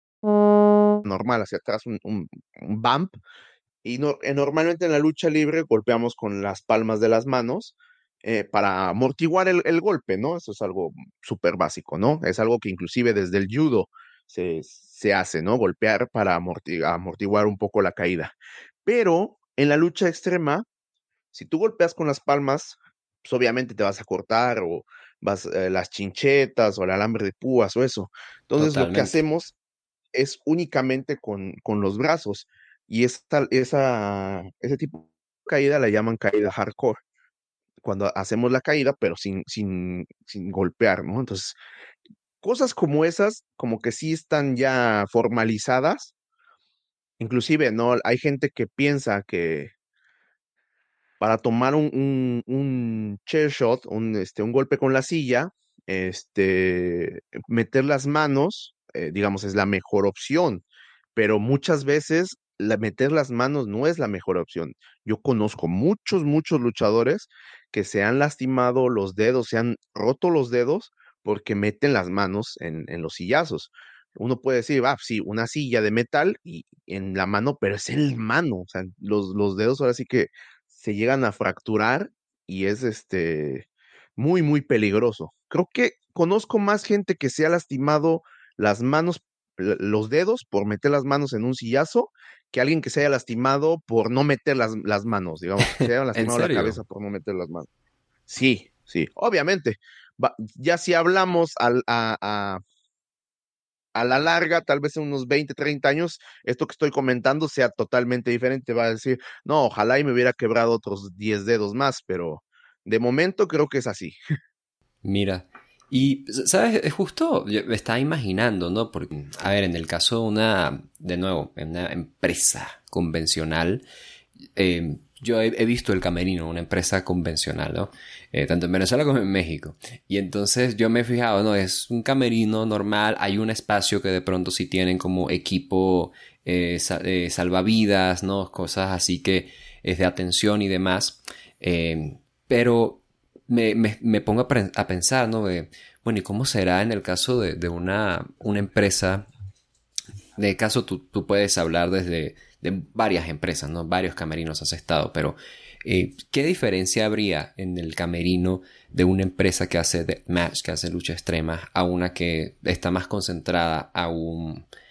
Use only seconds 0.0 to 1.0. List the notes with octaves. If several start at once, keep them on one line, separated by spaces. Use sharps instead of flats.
G#3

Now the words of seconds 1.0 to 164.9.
normal hacia atrás, un, un, bump, y no, eh, normalmente en la lucha libre golpeamos con las palmas de las manos eh, para amortiguar el, el, golpe, ¿no? Eso es algo súper básico, ¿no? Es algo que inclusive desde el judo se, se hace, ¿no? Golpear para amortiguar, amortiguar un poco la caída. Pero en la lucha extrema, si tú golpeas con las palmas, pues obviamente te vas a cortar o vas, eh, las chinchetas o el alambre de púas o eso. Entonces lo que hacemos es únicamente con, con los brazos y esta, esa, ese tipo de caída la llaman caída hardcore. Cuando hacemos la caída, pero sin, sin, sin golpear, ¿no? Entonces, cosas como esas, como que sí están ya formalizadas. Inclusive, ¿no? Hay gente que piensa que, para tomar un, un, chair shot, un, este, un golpe con la silla, este, meter las manos, eh, digamos, es la mejor opción, pero muchas veces meter las manos no es la mejor opción. Yo conozco muchos, muchos luchadores que se han lastimado los dedos, se han roto los dedos porque meten las manos en, en los sillazos. Uno puede decir, ah, sí, una silla de metal y en la mano, pero es el mano, o sea, los, los dedos ahora sí que se llegan a fracturar y es este muy, muy peligroso. Creo que conozco más gente que se ha lastimado las manos, los dedos por meter las manos en un sillazo, que alguien que se haya lastimado por no meter las, las manos, digamos, que se haya lastimado la cabeza por no meter las manos. Sí, sí, obviamente. Ya si hablamos a, a, a la larga, tal vez en unos 20, 30 años, esto que estoy comentando sea totalmente diferente. Va a decir, no, ojalá y me hubiera quebrado otros 10 dedos más, pero de momento creo que es así. Mira, y, ¿sabes? Es justo, me estaba imaginando, ¿no? Porque, a ver, en el caso de una, de nuevo, en una empresa convencional, eh, yo he, visto el camerino, una empresa convencional, ¿no? Eh, tanto en Venezuela como en México. Y entonces yo me he fijado, ¿no? Es un camerino normal, hay un espacio que de pronto sí tienen como equipo eh, eh, salvavidas, ¿no? Cosas así que es de atención y demás. pero me, pongo a, pensar, ¿no? bueno, ¿y cómo será en el caso de, de una, una empresa? De caso tú, tú puedes hablar desde de varias empresas, ¿no? Varios camerinos has estado, pero eh, ¿qué diferencia habría en el camerino de una empresa que hace match, que hace lucha extrema, a una que está más concentrada a un